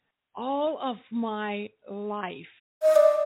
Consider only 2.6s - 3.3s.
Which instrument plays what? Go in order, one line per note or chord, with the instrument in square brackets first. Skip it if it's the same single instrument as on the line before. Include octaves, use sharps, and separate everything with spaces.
[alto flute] D#5
D5